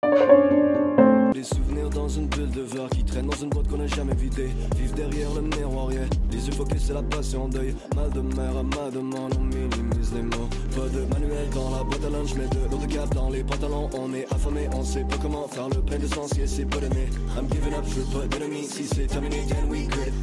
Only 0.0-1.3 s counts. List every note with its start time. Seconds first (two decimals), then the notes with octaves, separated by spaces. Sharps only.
0.03 D4 D5
0.12 C#5
0.20 C5
0.27 C#4 D4 C#5
0.51 D4
0.74 D4
0.98 A3 C4 C5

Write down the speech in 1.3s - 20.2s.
Des souvenirs dans une bulle de verre qui traîne dans une boîte qu'on a jamais vidée. Vivre derrière le miroir. Les yeux focus, c'est la passion deuil. Mal de mer à ma demande, on minimise les mots. Pas de manuel dans la boîte à lunch, mais de l'eau de cap dans les pantalons. On est affamé, on sait pas comment faire le plein d'essence, yeah, c'est pas donné. I'm giving up, je veux pas d'ennemis. Si c'est terminé, then we good.